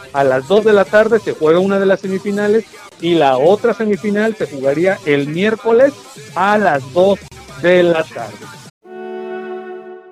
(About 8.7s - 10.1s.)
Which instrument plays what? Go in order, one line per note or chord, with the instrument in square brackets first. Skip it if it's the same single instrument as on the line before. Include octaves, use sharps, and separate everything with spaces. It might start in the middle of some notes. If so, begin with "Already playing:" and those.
[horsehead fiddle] A3 F#4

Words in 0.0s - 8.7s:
a las 2 de la tarde se juega una de las semifinales y la otra semifinal se jugaría el miércoles a las 2 de la tarde.